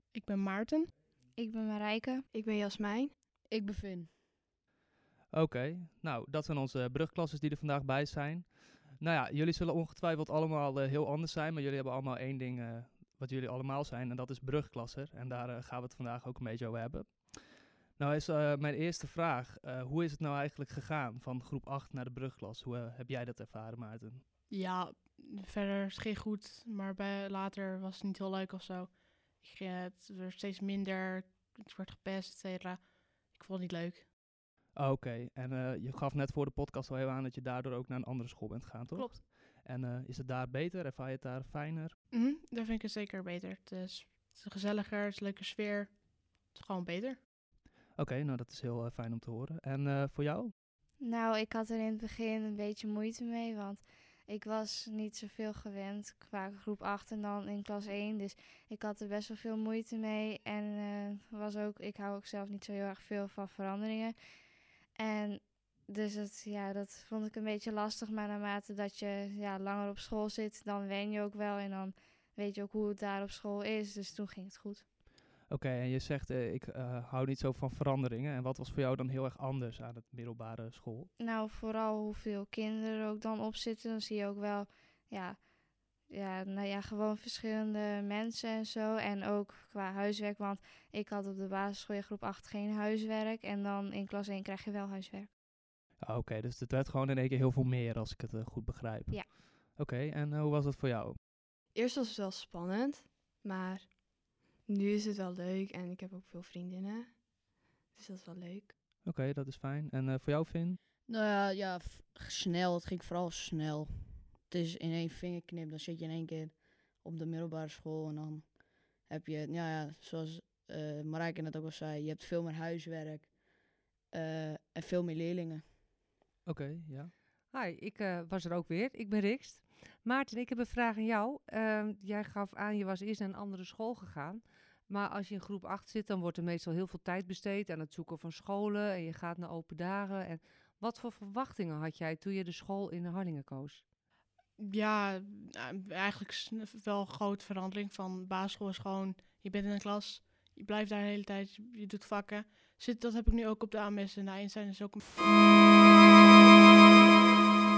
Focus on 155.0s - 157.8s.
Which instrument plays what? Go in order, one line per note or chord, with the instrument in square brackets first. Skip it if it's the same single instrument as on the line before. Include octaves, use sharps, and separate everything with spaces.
[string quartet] G#3 E4 C6 D#6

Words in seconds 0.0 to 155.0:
Ik ben Maarten. Ik ben Marijke. Ik ben Jasmijn. Ik ben Vin. Oké, nou dat zijn onze brugklassers die er vandaag bij zijn. Nou ja, jullie zullen ongetwijfeld allemaal eh, heel anders zijn, maar jullie hebben allemaal één ding eh, wat jullie allemaal zijn en dat is brugklasser. En daar eh, gaan we het vandaag ook een beetje over hebben. Nou is mijn eerste vraag, hoe is het nou eigenlijk gegaan van groep 8 naar de brugklas? Hoe heb jij dat ervaren Maarten? Ja, verder is geen goed, maar later was het niet heel leuk of zo. Ik, ging- het werd steeds minder, het werd gepest, et cetera. Ik vond het niet leuk. Oké, en eh, je gaf net voor de podcast al heel aan dat je daardoor ook naar een andere school bent gegaan, toch? Klopt. En eh, is het daar beter? Ervaar je het daar fijner? Mhm, daar vind ik het zeker beter. Het is, het is gezelliger, het is een leuke sfeer. Het is gewoon beter. Oké, nou dat is heel eh, fijn om te horen. En eh, voor jou? Nou, ik had er in het begin een beetje moeite mee, want ik was niet zoveel gewend qua groep 8 en dan in klas 1. Dus ik had er best wel veel moeite mee. En eh, was ook, ik hou ook zelf niet zo heel erg veel van veranderingen. En dus het, ja, dat vond ik een beetje lastig. Maar naarmate dat je ja, langer op school zit, dan wen je ook wel. En dan weet je ook hoe het daar op school is. Dus toen ging het goed. Oké, en je zegt eh, ik eh, hou niet zo van veranderingen. En wat was voor jou dan heel erg anders aan het middelbare school? Nou, vooral hoeveel kinderen er ook dan op zitten. Dan zie je ook wel, ja, ja, nou ja, gewoon verschillende mensen en zo. En ook qua huiswerk, want ik had op de basisschool in groep 8 geen huiswerk. En dan in klas 1 krijg je wel huiswerk. Ah, Oké, dus het werd gewoon in één keer heel veel meer als ik het eh, goed begrijp. Ja. Oké, en eh, hoe was dat voor jou? Eerst was het wel spannend, maar nu is het wel leuk en ik heb ook veel vriendinnen. Dus dat is wel leuk. Oké, dat is fijn. En eh, voor jou, Vin? Nou ja, ja snel. Het ging vooral snel. Het is in één vingerknip. Dan zit je in één keer op de middelbare school. En dan heb je, ja, ja zoals eh Marijke net ook al zei, je hebt veel meer huiswerk. eh, en veel meer leerlingen. Oké, ja. Hi, ik eh, was er ook weer. Ik ben Rikst. Maarten, ik heb een vraag aan jou. Ehm, jij gaf aan, je was eerst naar een andere school gegaan. Maar als je in groep 8 zit, dan wordt er meestal heel veel tijd besteed aan het zoeken van scholen. En je gaat naar open dagen. En wat voor verwachtingen had jij toen je de school in Harlingen koos? Ja, nou, eigenlijk wel een grote verandering. Van basisschool is gewoon, je bent in een klas, je blijft daar de hele tijd, je, doet vakken. Zit, dat heb ik nu ook op de AMS en de Einstein is ook een